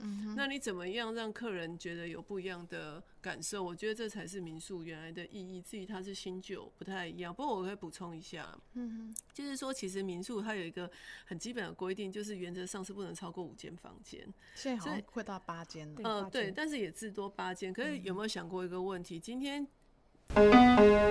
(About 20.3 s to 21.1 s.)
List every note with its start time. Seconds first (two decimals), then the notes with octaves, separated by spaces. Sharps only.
20.36 G#3
20.52 B3
20.77 G#3